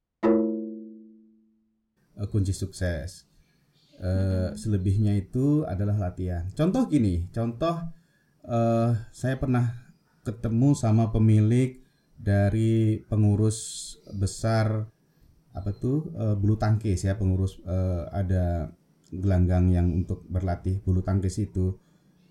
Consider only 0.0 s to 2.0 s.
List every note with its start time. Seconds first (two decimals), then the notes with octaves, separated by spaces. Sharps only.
0.23 A3 E4 F4 G#4 A#4 C#5